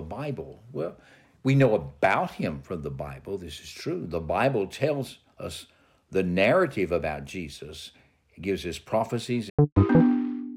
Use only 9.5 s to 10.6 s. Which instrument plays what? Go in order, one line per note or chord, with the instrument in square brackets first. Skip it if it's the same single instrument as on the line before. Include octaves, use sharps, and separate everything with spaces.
[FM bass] D3
[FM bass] G2 [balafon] E4 G4
[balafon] B3 D4
[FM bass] E3
[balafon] B3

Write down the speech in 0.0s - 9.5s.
Bible. Well, we know about Him from the Bible. This is true. The Bible tells us the narrative about Jesus. It gives His prophecies